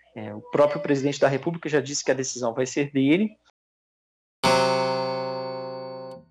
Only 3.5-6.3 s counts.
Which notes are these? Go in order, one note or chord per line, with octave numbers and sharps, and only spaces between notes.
C3 F#3